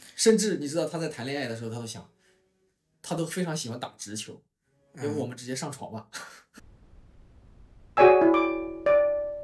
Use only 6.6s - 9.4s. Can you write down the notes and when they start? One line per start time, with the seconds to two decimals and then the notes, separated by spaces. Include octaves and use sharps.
7.97 F#4 G#4 C#5 D5 G#5 E6
8.21 E4
8.34 D6
8.86 D5